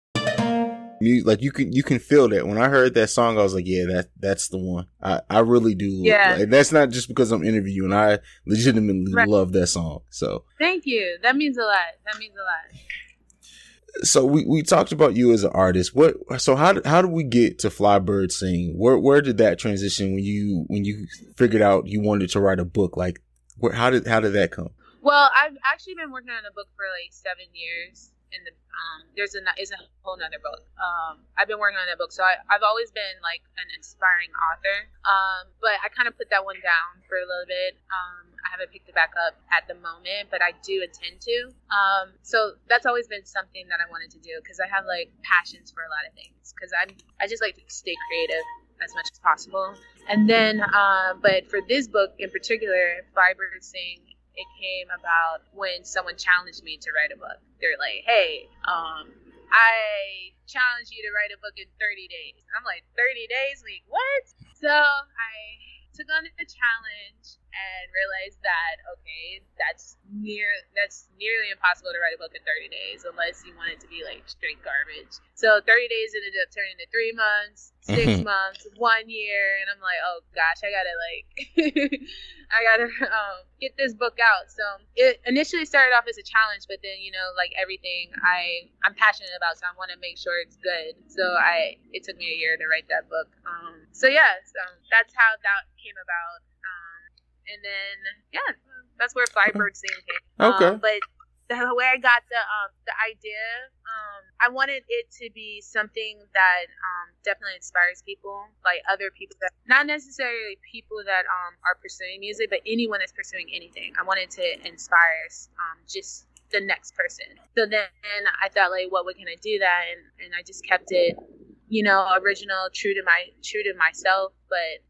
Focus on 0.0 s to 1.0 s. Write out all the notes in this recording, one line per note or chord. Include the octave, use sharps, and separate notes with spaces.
D5
D#5
A#3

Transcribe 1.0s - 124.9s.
music. Like you can you can feel that when I heard that song, I was like, yeah, that that's the one. I I really do. Yeah. like, that's not just because I'm interviewing. I legitimately Right. love that song. So Thank you. That means a lot. That means a lot. so we, we talked about you as an artist. What so how did, how did we get to Fly Bird Sing? Where where did that transition when you when you figured out you wanted to write a book? Like where how did how did that come? Well, I've actually been working on a book for like seven years. And the um, there's a is a whole nother book. Um, I've been working on that book, so I, I've always been like an inspiring author. Um, but I kind of put that one down for a little bit. Um, I haven't picked it back up at the moment, but I do intend to. Um, so that's always been something that I wanted to do because I have like passions for a lot of things. Because I'm I just like to stay creative as much as possible. And then, uh, but for this book in particular, Fly Bird Sing, it came about when someone challenged me to write a book. They're like, hey, um, I challenge you to write a book in 30 days. I'm like, 30 days? Like, what? So I took on the challenge and realized that okay, that's near that's nearly impossible to write a book in 30 days unless you want it to be like straight garbage. So 30 days ended up turning to three months, 6 Mhm. months, one year, and I'm like, oh gosh, I gotta like, I gotta um, get this book out. So it initially started off as a challenge, but then you know, like everything, I I'm passionate about, so I want to make sure it's good. So I it took me a year to write that book. Um, so yeah, so that's how that came about. And then yeah, that's where Fly Bird Sing came. Okay. Um, but the way I got the um, the idea, um, I wanted it to be something that um, definitely inspires people, like other people that not necessarily people that um, are pursuing music, but anyone that's pursuing anything. I wanted to inspire um, just the next person. So then I thought, like, what way can I do that? And and I just kept it, you know, original, true to my true to myself. But